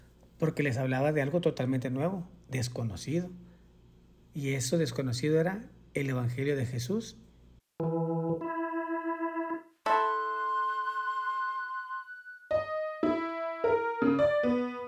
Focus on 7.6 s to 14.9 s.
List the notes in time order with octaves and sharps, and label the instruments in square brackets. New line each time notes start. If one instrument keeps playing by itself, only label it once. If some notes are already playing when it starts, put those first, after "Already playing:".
[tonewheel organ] E3
E4
[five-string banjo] E4 A4 E5 [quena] C6 [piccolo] F#6
[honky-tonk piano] D#5
E4
A#4
C#3
D5
B3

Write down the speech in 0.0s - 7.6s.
porque les hablaba de algo totalmente nuevo, desconocido. Y eso desconocido era el Evangelio de Jesús